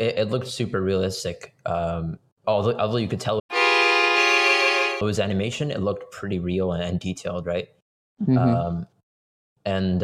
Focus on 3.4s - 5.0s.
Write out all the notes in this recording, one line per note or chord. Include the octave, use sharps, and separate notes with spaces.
F4 G4 G#4 B4
G4 C#5